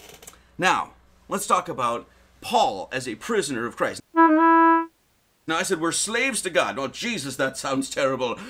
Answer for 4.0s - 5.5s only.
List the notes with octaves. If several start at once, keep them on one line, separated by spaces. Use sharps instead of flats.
E4
D#4
E4